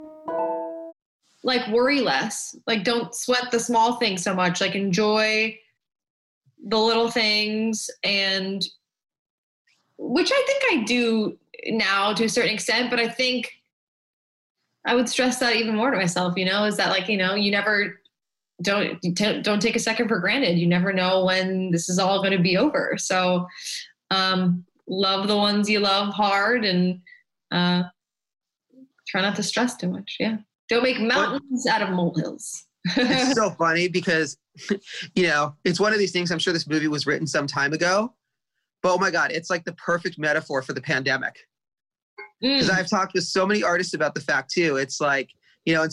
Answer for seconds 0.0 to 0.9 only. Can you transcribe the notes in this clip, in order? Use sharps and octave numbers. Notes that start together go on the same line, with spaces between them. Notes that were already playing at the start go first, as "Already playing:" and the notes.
Already playing: D#4
E4 B4 B5
A5